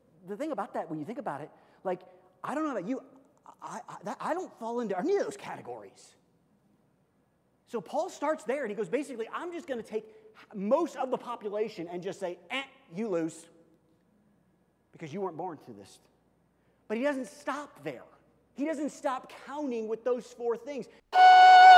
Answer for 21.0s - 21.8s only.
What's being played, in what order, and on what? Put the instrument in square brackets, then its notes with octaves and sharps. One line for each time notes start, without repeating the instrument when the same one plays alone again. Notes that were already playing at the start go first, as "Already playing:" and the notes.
[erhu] F#5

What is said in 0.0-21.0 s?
the thing about that, when you think about it, like, I don't know about you, I, I, that, I don't fall into any of those categories. So Paul starts there and he goes, basically, I'm just going to take most of the population and just say, eh, you lose because you weren't born to this. But he doesn't stop there. He doesn't stop counting with those four things.